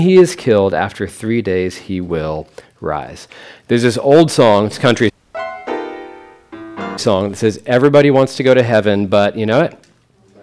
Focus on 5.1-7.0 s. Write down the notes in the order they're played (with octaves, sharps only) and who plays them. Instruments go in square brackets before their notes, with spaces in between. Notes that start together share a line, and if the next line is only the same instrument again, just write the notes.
[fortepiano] E5 F#5 C6
B3 D#4 F4 G4 A4 A#4
A2
A#1 G2 A#3 F5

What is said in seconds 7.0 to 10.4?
song, that says, Everybody wants to go to heaven, but you know it?